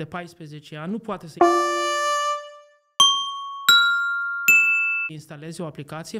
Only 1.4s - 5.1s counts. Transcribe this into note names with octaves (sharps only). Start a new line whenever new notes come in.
F4 D5
C#6
F6
E7